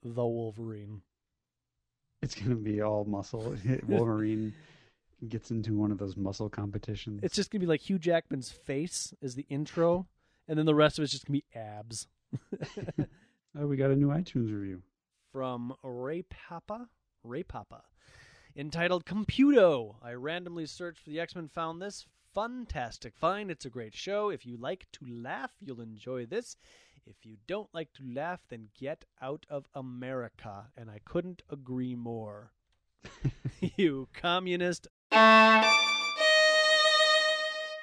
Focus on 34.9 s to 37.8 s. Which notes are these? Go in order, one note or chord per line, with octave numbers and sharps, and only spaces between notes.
A3
D6
D#5